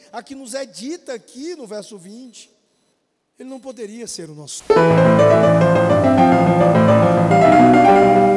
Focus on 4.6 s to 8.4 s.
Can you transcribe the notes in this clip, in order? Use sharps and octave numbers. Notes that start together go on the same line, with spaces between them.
A4
E3 B4
A1
C5
A2
A3 D5
E3 E5
A1 D5
F3 C5
A1 C5
G2 D5
C4 E5
F3 G5
A1 F5
F3
A1 D5
A2 C5
A1 D5
F3
A1
G3 F5
B1 E5
F5
B2
D4 F5
G3 G5
F5
B1
G3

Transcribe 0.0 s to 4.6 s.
a que nos é dita aqui no verso 20, ele não poderia ser o nosso